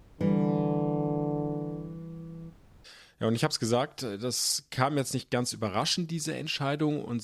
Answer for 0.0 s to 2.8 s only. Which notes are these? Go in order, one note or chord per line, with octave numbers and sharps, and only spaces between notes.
D3 E3 G3